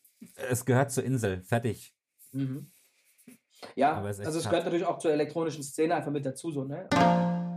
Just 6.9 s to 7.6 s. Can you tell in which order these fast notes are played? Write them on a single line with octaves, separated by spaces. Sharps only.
D4 F3 A#3